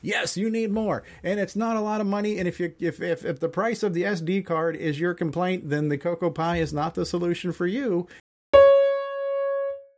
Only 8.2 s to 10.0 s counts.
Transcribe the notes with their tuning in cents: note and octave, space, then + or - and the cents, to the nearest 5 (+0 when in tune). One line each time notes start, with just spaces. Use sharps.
C#5 -5